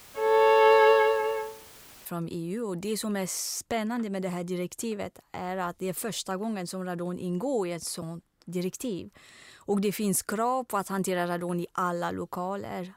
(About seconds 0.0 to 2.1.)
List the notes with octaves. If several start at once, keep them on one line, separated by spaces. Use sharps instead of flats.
A4 C#5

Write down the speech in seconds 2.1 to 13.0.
från EU och det som är spännande med det här direktivet är att det är första gången som radon ingår i ett sådant direktiv. Och det finns krav på att hantera radon i alla lokaler,